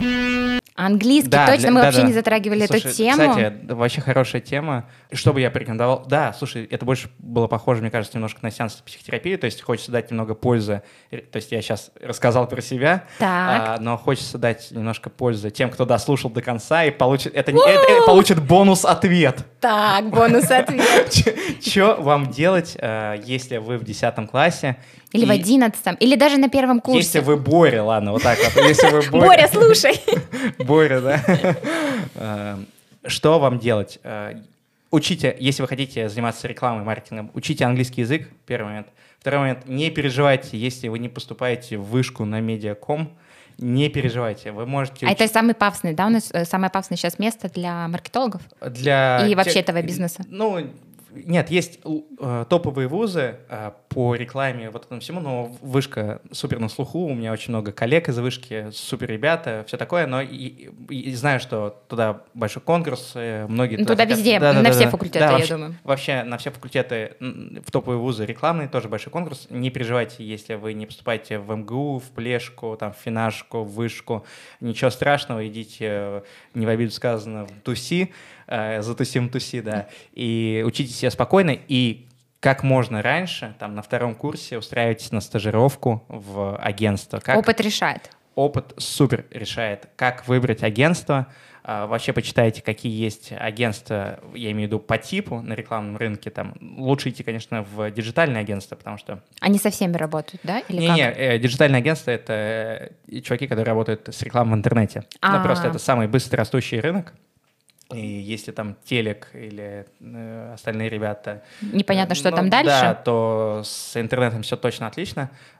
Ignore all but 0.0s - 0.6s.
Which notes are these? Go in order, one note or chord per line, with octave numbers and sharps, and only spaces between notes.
B3